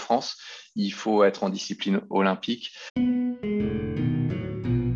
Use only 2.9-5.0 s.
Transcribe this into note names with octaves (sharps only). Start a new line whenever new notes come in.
B3
G#3
F1 A2 D3
D#1 B2 D#3
D2 A2 F#3
A#1 B2 F3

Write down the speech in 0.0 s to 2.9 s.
France, il faut être en discipline olympique.